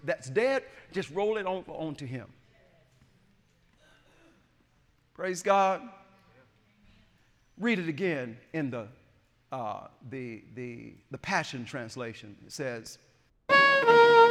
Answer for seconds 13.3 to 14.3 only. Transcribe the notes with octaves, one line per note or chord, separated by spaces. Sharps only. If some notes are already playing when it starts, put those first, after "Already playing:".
C#5
A#4